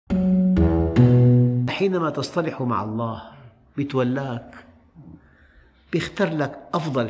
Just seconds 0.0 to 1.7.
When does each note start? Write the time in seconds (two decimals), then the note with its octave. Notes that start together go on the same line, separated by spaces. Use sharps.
0.10 F#3
0.56 E2
0.96 B2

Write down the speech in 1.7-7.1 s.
حينما تصطلح مع الله بيتولاك بيختار لك أفضل